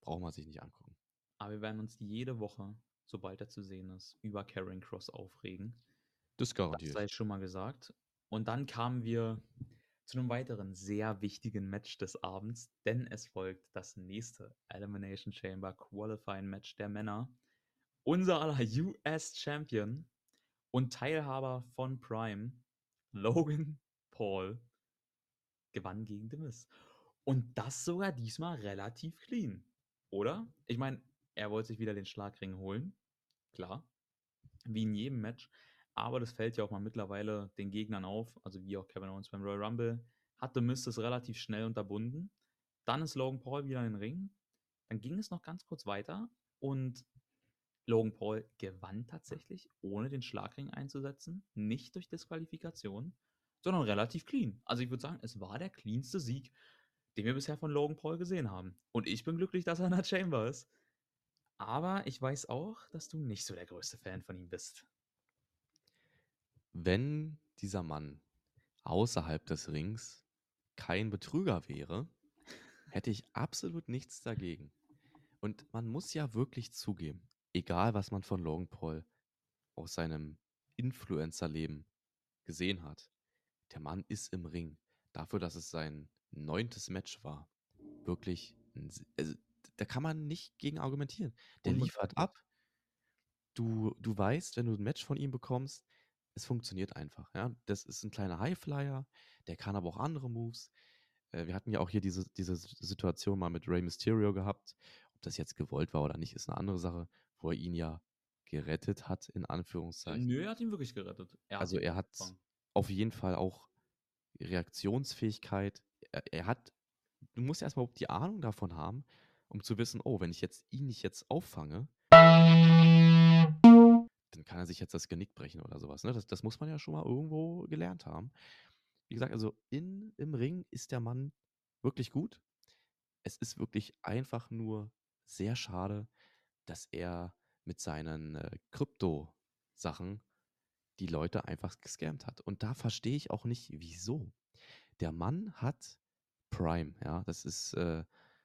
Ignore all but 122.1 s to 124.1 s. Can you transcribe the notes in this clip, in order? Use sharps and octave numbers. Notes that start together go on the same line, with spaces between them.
E3 E5 G#5
A#3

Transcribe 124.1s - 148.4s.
dann kann er sich jetzt das Genick brechen oder sowas. Ne? Das, das muss man ja schon mal irgendwo gelernt haben. Wie gesagt, also in, im Ring ist der Mann wirklich gut. Es ist wirklich einfach nur sehr schade, dass er mit seinen äh, Krypto-Sachen die Leute einfach gescammt hat. Und da verstehe ich auch nicht, wieso. Der Mann hat Prime, ja, das ist, äh,